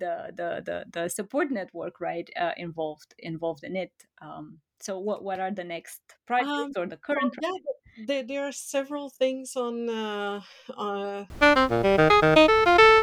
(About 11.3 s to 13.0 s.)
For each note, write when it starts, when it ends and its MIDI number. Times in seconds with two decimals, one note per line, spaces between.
11.42 11.52 62
11.56 11.65 60
11.70 11.81 46
11.84 11.98 55
11.98 12.06 51
12.10 12.18 68
12.22 12.34 51
12.36 12.44 63
12.48 12.64 69
12.66 12.76 65
12.78 13.00 69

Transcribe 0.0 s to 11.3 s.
the the the, the support network right uh, involved involved in it? Um, so what what are the next projects um, or the current well, yeah, there, there are several things on uh, uh,